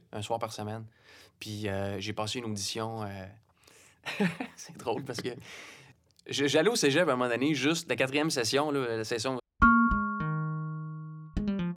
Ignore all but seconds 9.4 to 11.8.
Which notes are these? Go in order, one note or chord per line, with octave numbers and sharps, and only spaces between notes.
A#3 C#6 F6
G#3
D#3
G#3
G3
F3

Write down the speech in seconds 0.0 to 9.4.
un soir par semaine. Puis euh, j'ai passé une audition. euh, C'est drôle parce que je- j'allais au cégep à un moment donné, juste la quatrième session, là, la session